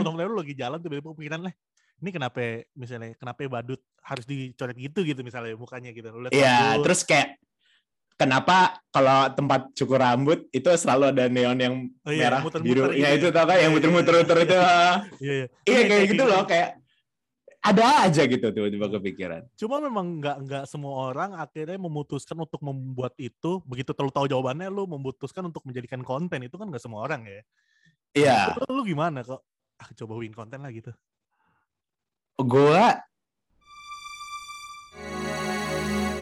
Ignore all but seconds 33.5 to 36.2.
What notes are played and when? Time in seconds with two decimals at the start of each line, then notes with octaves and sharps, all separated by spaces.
33.61 D6
34.91 D#2 G#3 F#4 C#5 B6 C#7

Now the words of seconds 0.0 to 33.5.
autonom lu lagi jalan tiba-tiba kepikiran lah. Ini kenapa misalnya kenapa badut harus dicoret gitu gitu misalnya mukanya gitu. Lu Iya, terus kayak kenapa kalau tempat cukur rambut itu selalu ada neon yang Oh iya, merah muter-muter biru? gitu ya ya. itu tau kan yang Iya, muter-muter iya, itu. Iya, iya. Iya Ini kayak gitu loh kayak ada aja gitu tiba-tiba kepikiran. Cuma memang nggak nggak semua orang akhirnya memutuskan untuk membuat itu begitu terlalu tahu jawabannya lu memutuskan untuk menjadikan konten itu kan nggak semua orang ya. Iya, Lu, lu gimana kok? Ah, coba win konten lah gitu. gua